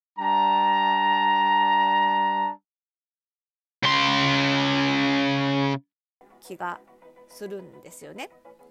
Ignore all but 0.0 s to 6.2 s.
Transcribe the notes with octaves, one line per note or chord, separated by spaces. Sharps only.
G3 D4 A5 A#5
C#3 C6